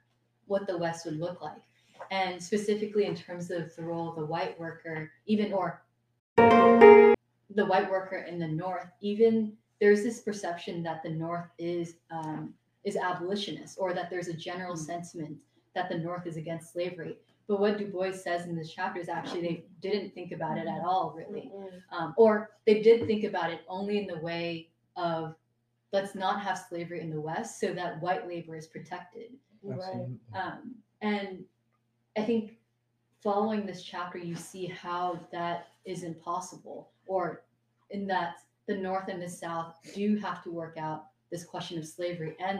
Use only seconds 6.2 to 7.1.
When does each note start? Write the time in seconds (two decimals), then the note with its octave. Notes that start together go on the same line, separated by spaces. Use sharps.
6.38 A#3 A#4
6.51 C5
6.59 A#3
6.65 A#4
6.81 G#4 A#4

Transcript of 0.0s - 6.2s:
what the West would look like. And specifically in terms of the role of the white worker, even or